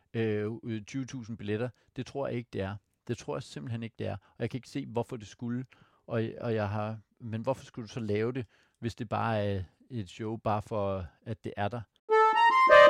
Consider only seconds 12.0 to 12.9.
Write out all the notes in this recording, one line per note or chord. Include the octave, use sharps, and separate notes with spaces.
A4
A#5
C6
C5 D5 D#5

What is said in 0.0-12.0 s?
øh, 20.000 billetter? Det tror jeg ikke, det er. Det tror jeg simpelthen ikke, det er. Og jeg kan ikke se, hvorfor det skulle. Og, og jeg har, men hvorfor skulle du så lave det, hvis det bare er et show, bare for at det er der?